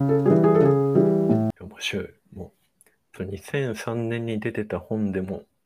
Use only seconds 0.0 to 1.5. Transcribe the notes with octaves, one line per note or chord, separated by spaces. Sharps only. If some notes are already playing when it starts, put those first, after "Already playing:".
Already playing: C#3
A4
E3 G3 G#4
G#4
A4
C#3 G#4
E3 G3
A2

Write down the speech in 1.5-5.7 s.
面白い。も う、そう2003年に出てた本でも、